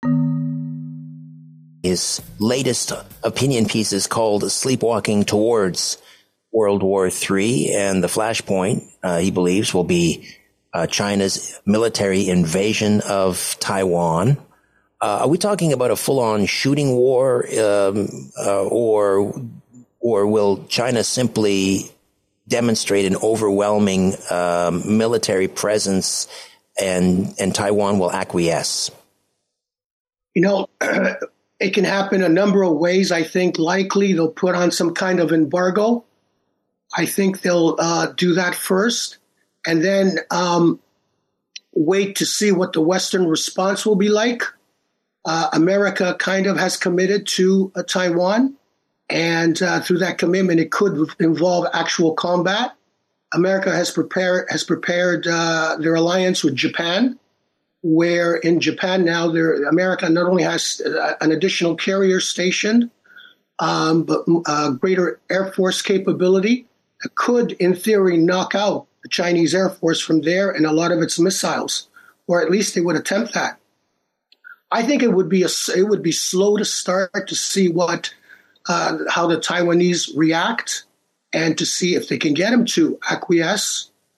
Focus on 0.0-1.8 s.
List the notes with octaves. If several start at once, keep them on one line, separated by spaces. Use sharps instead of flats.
D#3 B3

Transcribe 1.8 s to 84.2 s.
His latest opinion piece is called Sleepwalking Towards World War III, and the flashpoint, uh, he believes, will be uh, China's military invasion of Taiwan. Uh, are we talking about a full-on shooting war, um, uh, or or will China simply demonstrate an overwhelming um, military presence, and and Taiwan will acquiesce. You know, it can happen a number of ways. I think likely they'll put on some kind of embargo. I think they'll uh, do that first, and then um, wait to see what the Western response will be like. Uh, America kind of has committed to uh, Taiwan. And uh, through that commitment, it could involve actual combat. America has prepared has prepared uh, their alliance with Japan, where in Japan now, there America not only has uh, an additional carrier stationed, um, but uh, greater air force capability that could, in theory, knock out the Chinese air force from there and a lot of its missiles, or at least they would attempt that. I think it would be a it would be slow to start to see what uh, how the Taiwanese react and to see if they can get them to acquiesce.